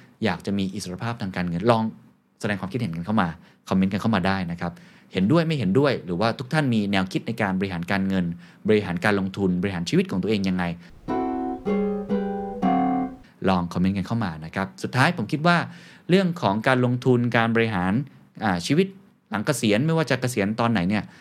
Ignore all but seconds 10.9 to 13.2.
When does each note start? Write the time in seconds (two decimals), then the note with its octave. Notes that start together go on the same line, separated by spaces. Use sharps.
11.08 C4 E4 F#4 A4
11.65 G3 G#4 C5 C#5
12.09 G3 G#3 B4 G5
12.62 D3 F#3 C4 F5